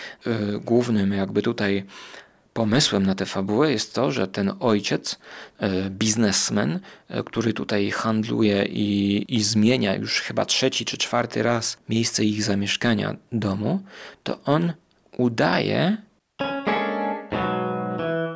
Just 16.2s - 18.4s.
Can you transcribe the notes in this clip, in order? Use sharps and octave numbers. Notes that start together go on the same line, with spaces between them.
C#4
G#3 A#3 C#4 D4 G#4 A4
G#2 B2 E3 F#3
E3